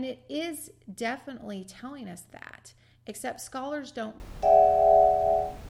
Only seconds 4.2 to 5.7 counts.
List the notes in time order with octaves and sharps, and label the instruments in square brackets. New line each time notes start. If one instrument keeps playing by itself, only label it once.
[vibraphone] G#4 D5 E5 F#5 G5